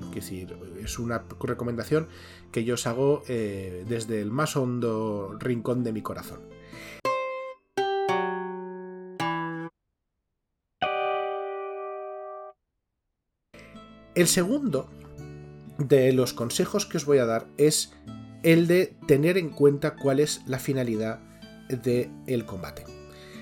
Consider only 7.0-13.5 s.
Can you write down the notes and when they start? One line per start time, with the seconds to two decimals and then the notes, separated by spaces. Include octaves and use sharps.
7.05 C5
7.77 G4
8.09 F#3
9.20 E3
10.82 G4 D5 D#5 F#5